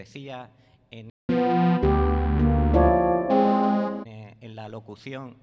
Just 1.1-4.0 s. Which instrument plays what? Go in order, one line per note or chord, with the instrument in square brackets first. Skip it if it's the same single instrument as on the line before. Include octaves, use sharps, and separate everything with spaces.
[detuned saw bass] F3 [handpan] B3
[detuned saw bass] D2 [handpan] G4
[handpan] A#3
[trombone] F3 [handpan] E4 C#5 D5
[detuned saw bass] G#3 [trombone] C4